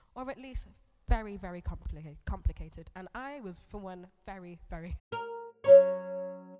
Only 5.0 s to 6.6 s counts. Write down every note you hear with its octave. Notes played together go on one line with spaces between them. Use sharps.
A#4
F#3 C#4 C#5